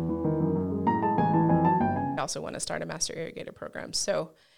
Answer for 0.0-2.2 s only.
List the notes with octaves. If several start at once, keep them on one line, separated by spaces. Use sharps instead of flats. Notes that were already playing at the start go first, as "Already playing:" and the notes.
Already playing: E2
E3
D#3
F#2
F#2
G#3
A2 A#5
G#3 A5
A1 G#5
E3 A5
F2 G#5
F#3 A5
G1 G5
C#3 G#5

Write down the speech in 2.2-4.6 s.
also want to start a master irrigator program. So